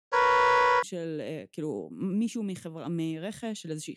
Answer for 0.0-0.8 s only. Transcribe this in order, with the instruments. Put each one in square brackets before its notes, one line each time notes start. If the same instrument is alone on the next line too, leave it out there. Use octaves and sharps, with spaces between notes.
[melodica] A#4 B4 C#5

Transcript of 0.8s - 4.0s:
של, כאילו, מישהו מחברה, מרכש של איזושהי